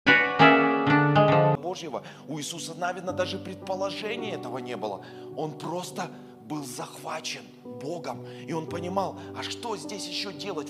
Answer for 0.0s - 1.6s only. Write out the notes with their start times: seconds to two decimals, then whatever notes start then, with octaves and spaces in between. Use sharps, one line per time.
0.07 F#4 B4 C#5 D5 G#5
0.39 A#3 C#4 G#4 D5 E5
0.87 D3 D4
1.15 G#3
1.28 D3 F3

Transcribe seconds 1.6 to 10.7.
Божьего. У Иисуса Навина даже предположения этого не было. Он просто был захвачен Богом, и он понимал, а что здесь еще делать